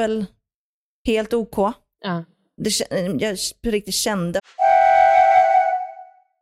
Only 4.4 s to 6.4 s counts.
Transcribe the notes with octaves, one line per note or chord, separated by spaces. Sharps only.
E5 F#5 G5